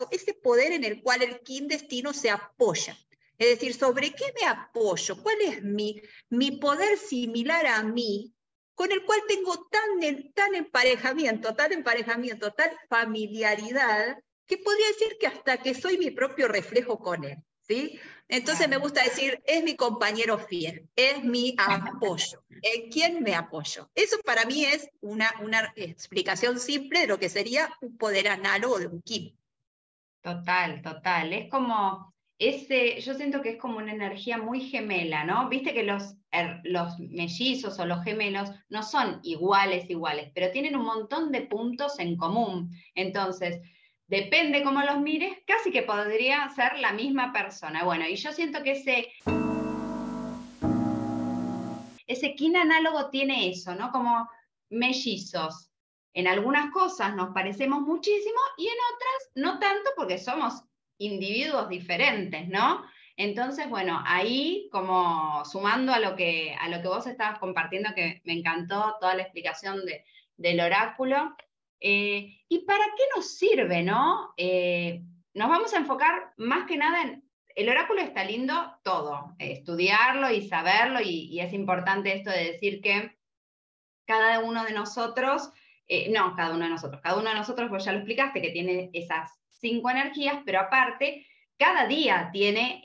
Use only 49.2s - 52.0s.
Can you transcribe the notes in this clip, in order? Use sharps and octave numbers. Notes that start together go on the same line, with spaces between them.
G1 A3 D#4 E7
B1 A2 D#3